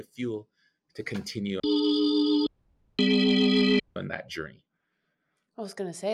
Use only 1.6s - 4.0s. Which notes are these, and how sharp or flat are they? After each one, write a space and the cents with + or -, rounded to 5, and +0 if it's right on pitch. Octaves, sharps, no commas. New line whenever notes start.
D4 +25 G#4 +10
G3 +0 C4 -40 G#4 +0